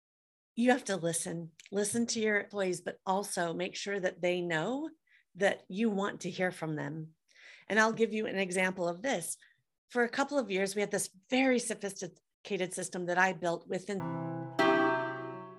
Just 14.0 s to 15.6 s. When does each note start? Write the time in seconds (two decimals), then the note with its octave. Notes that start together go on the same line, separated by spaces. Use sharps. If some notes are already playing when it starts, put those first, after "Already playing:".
Already playing: C3 E3
14.59 C3 F#3 E4 G4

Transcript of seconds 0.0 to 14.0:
you have to listen, listen to your employees, but also make sure that they know that you want to hear from them. And I'll give you an example of this. For a couple of years, we had this very sophisticated system that I built within